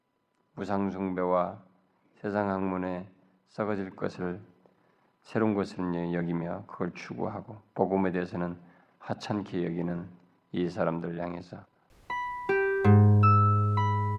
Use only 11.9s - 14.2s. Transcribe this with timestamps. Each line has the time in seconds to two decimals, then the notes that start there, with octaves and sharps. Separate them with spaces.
12.10 B5
12.49 G4
12.84 G#2
13.23 E6
13.77 B5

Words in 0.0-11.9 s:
무상숭배와 세상 학문에 썩어질 것을 새로운 것을 여기며 그걸 추구하고 복음에 대해서는 하찮게 여기는 이 사람들 향해서